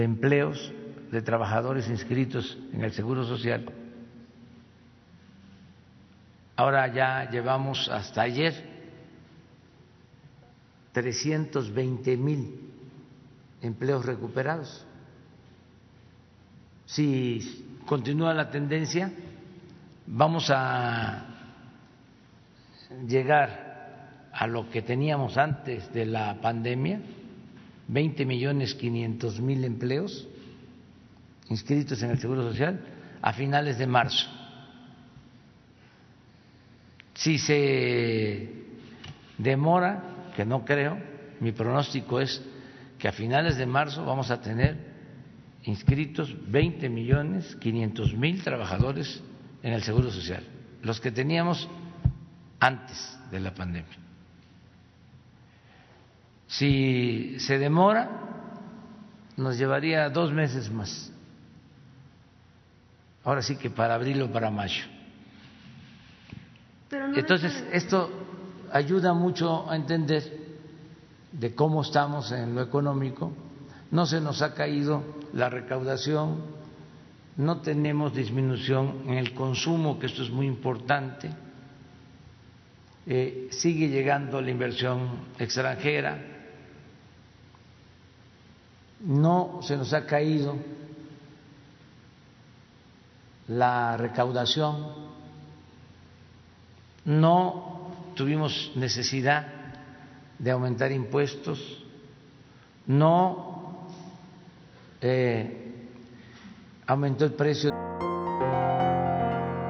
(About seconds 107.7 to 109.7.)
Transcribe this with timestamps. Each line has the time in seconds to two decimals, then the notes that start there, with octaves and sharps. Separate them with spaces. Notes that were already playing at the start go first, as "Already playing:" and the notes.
Already playing: F2 A#3
108.00 F3 C6
108.27 A#5
108.40 C3
108.53 F#5
108.62 F5
108.69 F#5
108.80 F2 F#5
109.06 F5
109.19 A#3
109.32 F5